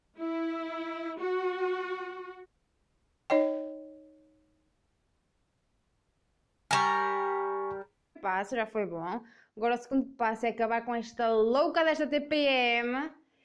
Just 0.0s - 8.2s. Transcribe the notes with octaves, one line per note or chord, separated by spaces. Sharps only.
E4
F#4
D#4 C#5 D#5 G5
G3 A#4 G#5 A#5 C#6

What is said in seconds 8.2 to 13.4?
passo, já foi bom. Agora o segundo passo é acabar com esta louca desta TPM.